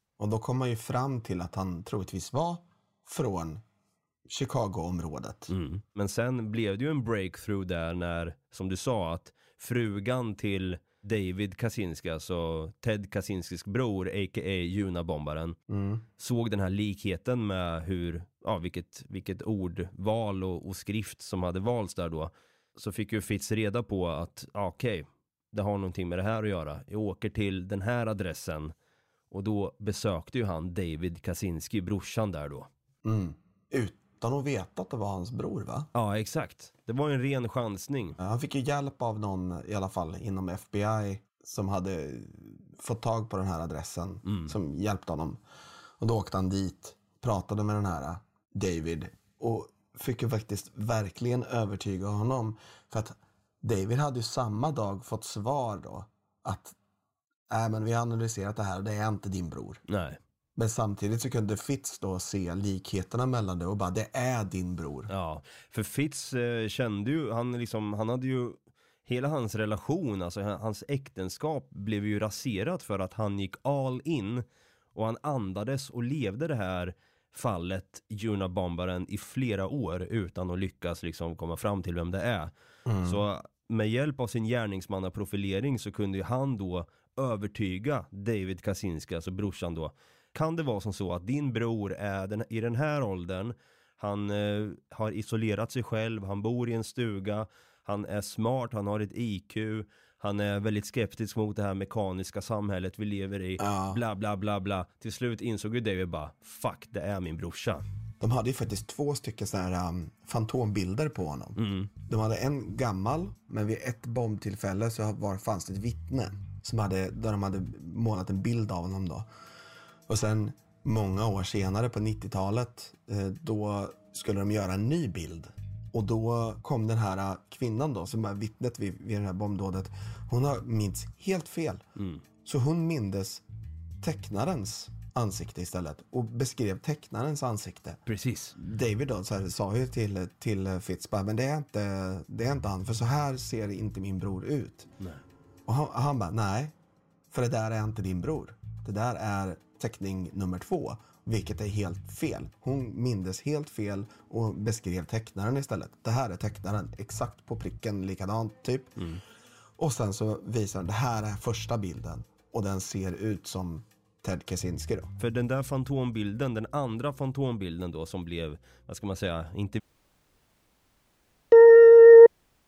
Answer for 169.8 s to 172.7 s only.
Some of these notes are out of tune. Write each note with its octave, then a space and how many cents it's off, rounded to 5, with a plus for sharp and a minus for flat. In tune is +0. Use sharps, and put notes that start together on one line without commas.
A#4 -20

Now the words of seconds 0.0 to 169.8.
Och då kom man ju fram till att han troligtvis var från Chicago-området. Mm. Men sen blev det ju en breakthrough där när, som du sa, att frugan till David Kaczynski, alltså Ted Kaczynskis bror, a.k.a. Junabombaren, såg den här likheten med hur, ja, vilket, vilket ordval och, och skrift som hade valts där då. så fick ju Fitz reda på att, ja, okej, det har någonting med det här att göra. Jag åker till den här adressen och då besökte ju han David Kaczynski, brorsan där då. Mm. Utan att veta att det var hans bror va? Ja, exakt. Det var en ren chansning. Ja, Han fick ju hjälp av någon i alla fall inom FBI som hade fått tag på den här adressen som hjälpte honom. Och då åkte han dit, pratade med den här David och fick ju faktiskt verkligen övertyga honom. För att David hade ju samma dag fått svar då att äh, men vi har analyserat det här och det är inte din bror. Nej. Men samtidigt så kunde Fitz då se likheterna mellan det och bara det är din bror. Ja, för Fitz eh, kände ju, han liksom, han hade ju Hela hans relation, alltså hans äktenskap blev ju raserat för att han gick all in och han andades och levde det här fallet Junabombaren i flera år utan att lyckas liksom komma fram till vem det är. Så med hjälp av sin gärningsmannaprofilering så kunde ju han då övertyga David Kaczynski, alltså brorsan då. Kan det vara som så att din bror är den, i den här åldern, han eh, har isolerat sig själv, han bor i en stuga, han är smart, han har ett IQ, han är väldigt skeptisk mot det här mekaniska samhället vi lever i, Ja. bla bla bla bla. Till slut insåg ju David bara, fuck det är min brorsa. De hade ju faktiskt två stycken sådana här um, fantombilder på honom. De hade en gammal, men vid ett bombtillfälle så var, fanns det ett vittne som hade, där de hade målat en bild av honom då. Och sen många år senare på 90-talet, eh, då skulle de göra en ny bild. Och då kom den här eh, kvinnan då, som är vittnet vid, vid det här bombdådet. Hon har minns helt fel. Så hon mindes tecknarens ansikte istället och beskrev tecknarens ansikte. Precis. David då här, sa ju till, till Fitz bara, men det är, inte, det är inte han, för så här ser inte min bror ut. Nej. Och han, han bara, nej, för det där är inte din bror. Det där är teckning nummer två, vilket är helt fel. Hon mindes helt fel och beskrev tecknaren istället. Det här är tecknaren, exakt på pricken likadant typ. Och sen så visar den, det här är första bilden och den ser ut som Ted Kaczynski då. För den där fantombilden, den andra fantombilden då som blev, vad ska man säga, inte